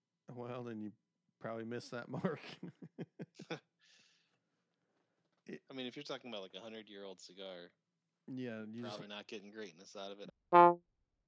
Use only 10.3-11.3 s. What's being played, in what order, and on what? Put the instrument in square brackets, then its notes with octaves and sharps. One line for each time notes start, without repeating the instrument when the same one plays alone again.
[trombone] F3